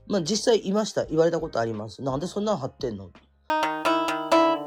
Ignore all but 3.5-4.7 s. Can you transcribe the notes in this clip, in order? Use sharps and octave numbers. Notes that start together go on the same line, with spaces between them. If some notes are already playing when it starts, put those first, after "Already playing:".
Already playing: D#4
D#3
D#3 E4
D#3
D3 E4